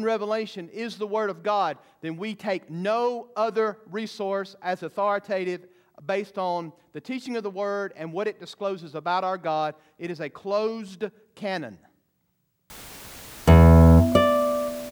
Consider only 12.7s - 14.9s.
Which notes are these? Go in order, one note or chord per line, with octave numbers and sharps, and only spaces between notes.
E2
D5